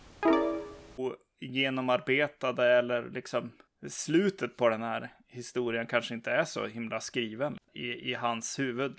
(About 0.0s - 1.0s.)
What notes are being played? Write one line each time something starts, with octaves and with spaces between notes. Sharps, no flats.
C#4 E4 G#4 A#4 D5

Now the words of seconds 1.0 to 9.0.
ogenomarbetade eller liksom slutet på den här historien kanske inte är så himla skriven i, i hans huvud